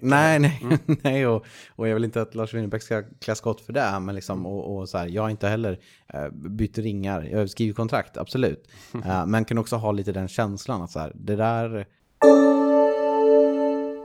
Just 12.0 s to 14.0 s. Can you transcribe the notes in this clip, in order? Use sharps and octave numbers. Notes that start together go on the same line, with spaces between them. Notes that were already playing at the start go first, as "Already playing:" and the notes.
C#4 A4 D5 A5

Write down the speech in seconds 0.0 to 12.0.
nej, nej, nej och, och jag vill inte att Lars Winnerbäck ska klä skott för det, men liksom, och, och så här, jag har inte heller eh, bytt ringar, jag har skrivit kontrakt, absolut. Eh, men kan också ha lite den känslan att så här, det där